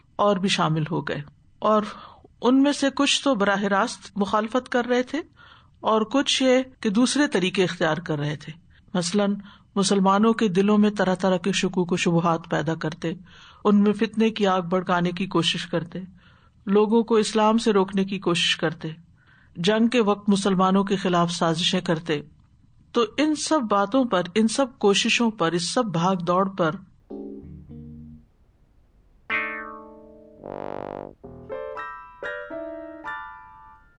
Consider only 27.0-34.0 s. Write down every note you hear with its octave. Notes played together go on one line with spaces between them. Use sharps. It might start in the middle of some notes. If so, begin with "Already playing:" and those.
G#3 C#4 D4 F4 G4 A4
D#2 D3 F#3
D#2 D3 A#3
A3 D4 D#4
G1
E1
A4 C5 D5
B5 D6 E6 G6 A#6
B4 D5 F6 G6 G#6 A#6
D#4 E4 D5 E5
A5 B5 D6 F6 F#6 A6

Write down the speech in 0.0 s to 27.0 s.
اور بھی شامل ہو گئے۔ اور ان میں سے کچھ تو براہ راست مخالفت کر رہے تھے اور کچھ یہ کہ دوسرے طریقے اختیار کر رہے تھے۔ مثلاً مسلمانوں کے دلوں میں طرح طرح کے شکوک و شبہات پیدا کرتے، ان میں فتنے کی آگ بڑکانے کی کوشش کرتے لوگوں کو اسلام سے روکنے کی کوشش کرتے، جنگ کے وقت مسلمانوں کے خلاف سازشیں کرتے۔ تو ان سب باتوں پر، ان سب کوششوں پر، اس سب بھاگ دوڑ پر